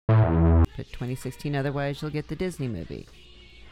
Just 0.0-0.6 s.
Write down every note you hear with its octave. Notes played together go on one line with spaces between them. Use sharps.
A2
E2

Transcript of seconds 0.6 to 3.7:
Put 2016, otherwise you'll get the Disney movie.